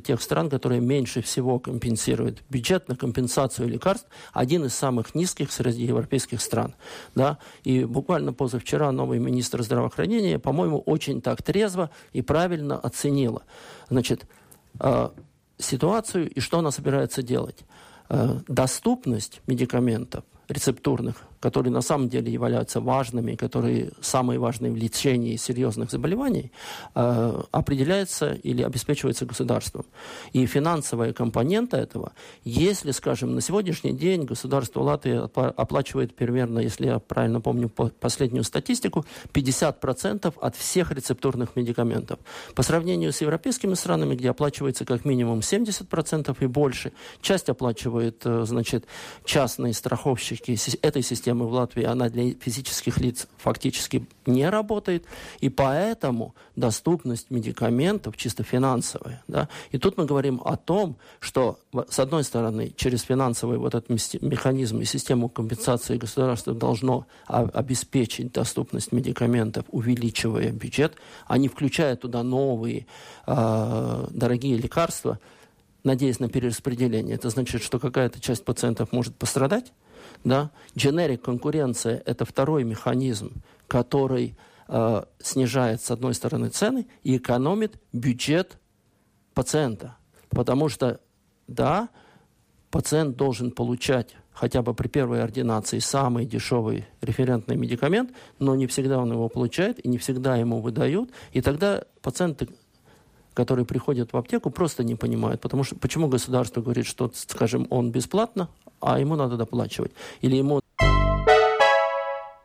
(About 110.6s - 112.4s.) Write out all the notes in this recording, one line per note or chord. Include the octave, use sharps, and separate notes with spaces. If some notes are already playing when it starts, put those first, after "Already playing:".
G1 E5 C6
A4 D#5 E5 F#5
C#5 E5 G#5 B5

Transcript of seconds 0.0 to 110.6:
тех стран, которые меньше всего компенсируют бюджет на компенсацию лекарств, один из самых низких среди европейских стран. Да? И буквально позавчера новый министр здравоохранения, по-моему, очень так трезво и правильно оценила значит, э, ситуацию и что она собирается делать. Э, доступность медикаментов рецептурных которые на самом деле являются важными, которые самые важные в лечении серьезных заболеваний, э, определяется или обеспечивается государством. И финансовая компонента этого, если, скажем, на сегодняшний день государство Латвии оплачивает примерно, если я правильно помню последнюю статистику, 50% от всех рецептурных медикаментов. По сравнению с европейскими странами, где оплачивается как минимум 70% и больше, часть оплачивает, э, значит, частные страховщики этой системы системы в Латвии, она для физических лиц фактически не работает, и поэтому доступность медикаментов чисто финансовая. Да? И тут мы говорим о том, что, с одной стороны, через финансовый вот этот механизм и систему компенсации государство должно обеспечить доступность медикаментов, увеличивая бюджет, а не включая туда новые э, дорогие лекарства, надеясь на перераспределение. Это значит, что какая-то часть пациентов может пострадать, да? Generic конкуренция– это второй механизм, который э, снижает, с одной стороны, цены и экономит бюджет пациента. Потому что, да, пациент должен получать хотя бы при первой ординации самый дешевый референтный медикамент, но не всегда он его получает и не всегда ему выдают. И тогда пациенты которые приходят в аптеку, просто не понимают, потому что почему государство говорит, что, скажем, он бесплатно, а ему надо доплачивать. Или ему